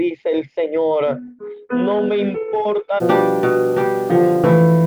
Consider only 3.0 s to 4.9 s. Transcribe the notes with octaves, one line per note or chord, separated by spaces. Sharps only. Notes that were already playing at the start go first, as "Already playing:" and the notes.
Already playing: B2 F3
G3 D4 G4
B2
G3 D4 G4
D3 F3
E3 A3 E4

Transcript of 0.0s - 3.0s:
dice el Señor. No me importa